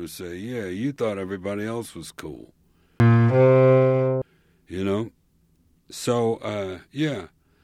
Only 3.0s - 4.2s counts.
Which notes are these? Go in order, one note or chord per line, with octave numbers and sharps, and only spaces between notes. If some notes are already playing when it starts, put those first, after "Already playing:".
Already playing: A#2
C3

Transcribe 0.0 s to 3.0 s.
to say, "Yeah, you thought everybody else was cool,"